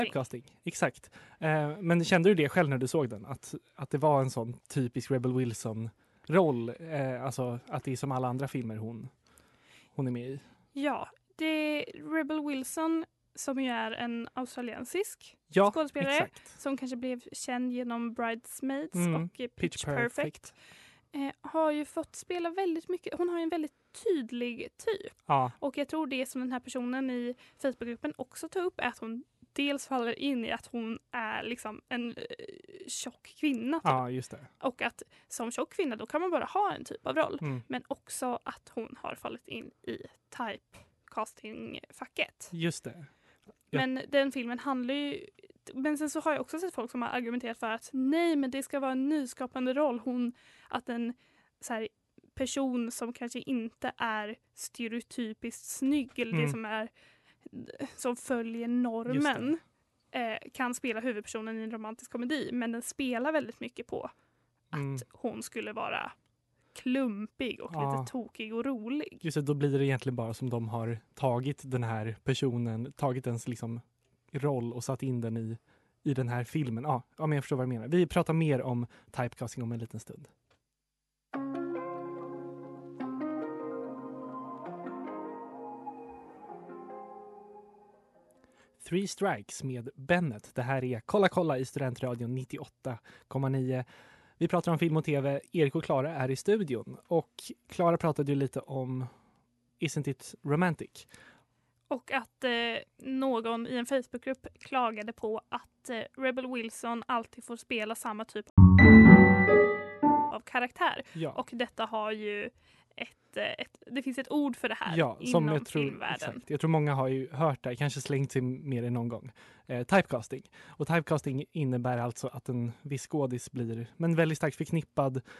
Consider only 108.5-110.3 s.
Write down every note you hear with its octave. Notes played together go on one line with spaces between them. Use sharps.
F#2
D2 A2 D3 B6
G2 F#3 G3
G#4 D5
D4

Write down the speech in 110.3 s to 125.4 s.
av karaktär. Ja, Och detta har ju ett, eh, ett det finns ett ord för det här ja inom som jag tror, filmvärlden. exakt. jag tror många har ju hört det, kanske slängt sig mer än någon gång. Eh, typecasting. Och typecasting innebär alltså att en viss skådis blir men väldigt starkt förknippad